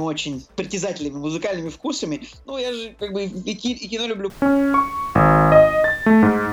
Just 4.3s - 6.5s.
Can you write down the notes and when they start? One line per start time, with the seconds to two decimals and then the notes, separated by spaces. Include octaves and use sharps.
4.42 C#4
4.74 C#6
5.15 G#1
5.52 D#5
5.84 A6
6.06 A3
6.23 G#2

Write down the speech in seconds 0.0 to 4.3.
очень притязательными музыкальными вкусами. Ну, я же как бы и, ки- и кино люблю